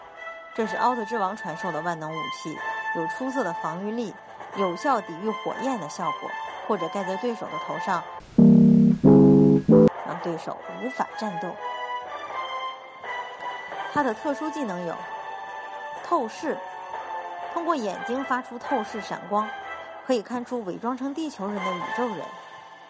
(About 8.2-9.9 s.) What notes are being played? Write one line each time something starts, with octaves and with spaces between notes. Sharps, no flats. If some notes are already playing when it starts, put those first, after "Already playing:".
E3 G3 A#3
D3 G3 C4 E4 G#4
E3 A3 D4 G4 B4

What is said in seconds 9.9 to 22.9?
让对手无法战斗。他的特殊技能有透视。通过眼睛发出透视闪光，可以看出伪装成地球人的宇宙人。